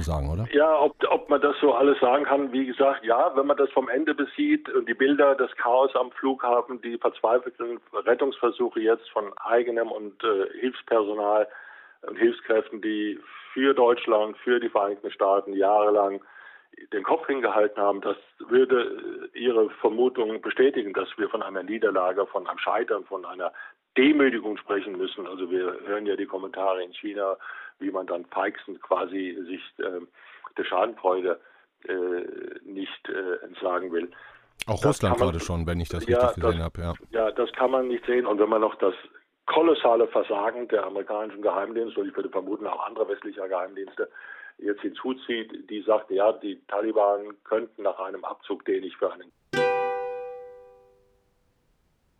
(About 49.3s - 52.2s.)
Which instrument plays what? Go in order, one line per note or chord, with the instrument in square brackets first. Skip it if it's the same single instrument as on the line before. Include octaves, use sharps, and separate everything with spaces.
[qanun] G4 B4